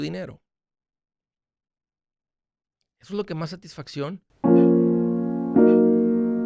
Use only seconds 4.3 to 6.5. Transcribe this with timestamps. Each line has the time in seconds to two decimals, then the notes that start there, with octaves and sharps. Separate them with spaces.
4.44 F3 A#3 C#4
5.54 F#3 A#3 D#4